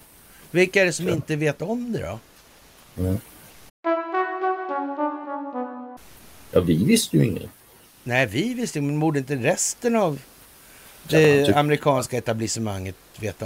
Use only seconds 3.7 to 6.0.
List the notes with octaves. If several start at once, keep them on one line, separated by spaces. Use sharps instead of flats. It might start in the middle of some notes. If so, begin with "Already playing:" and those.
E4
F#4
F#4
C#4
D4
C#4
B3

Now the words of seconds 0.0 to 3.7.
Vilka är det som ja. inte vet om det då? Ja.